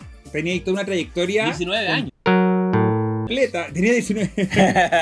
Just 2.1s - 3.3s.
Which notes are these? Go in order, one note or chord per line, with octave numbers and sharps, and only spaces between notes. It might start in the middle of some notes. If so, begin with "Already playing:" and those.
F#3 A#4
A2